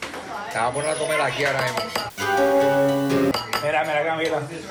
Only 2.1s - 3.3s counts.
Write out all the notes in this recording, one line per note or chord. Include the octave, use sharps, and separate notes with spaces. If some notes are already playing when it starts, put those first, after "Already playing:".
G4 G#4 B4 F5 F#5
C#4
C#3 F#5
B5
F#2 C3 F3 G#3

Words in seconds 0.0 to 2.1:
Te vamos a poner a comer aquí ahora mismo.